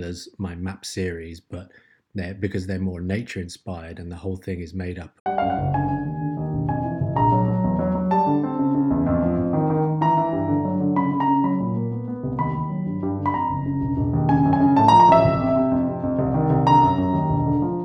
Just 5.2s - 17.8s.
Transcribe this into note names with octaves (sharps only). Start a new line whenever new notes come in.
G3 F#5
F5
F#2
F#5
F#1
D3 G#5
D3
D#2
D3
D#2
E1
F2 G#5
E3
F1
A#1 A#5
F#3
F#3
E2
F#3
F#3
G3 A5
D3
C4
C#3
C#3
E2
F2
F3
F2
D#3
D#3
D#3
E3 A#5
E3
G2
D3
F#3
D3
C#3 B5
C#3
A#5
C#3
F#3 B5
A#2
A#3
B3
B3
C2
D#2 B5
D#2
F#3
G2
G2
D3
B5
F2 A#5
F#1
C#3
E1
E1
D#2
C#3 G#5
F#2
G#5
C#3
A2 A5
A#5
F3
A#5
A1 E5
F1
C3
C3
F2
C3
F2
C2
D#3
C2
D3 A#5
F#2
F#2
D#2
E1
D3
F3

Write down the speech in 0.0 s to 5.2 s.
as my map series, but they're, because they're more nature inspired and the whole thing is made up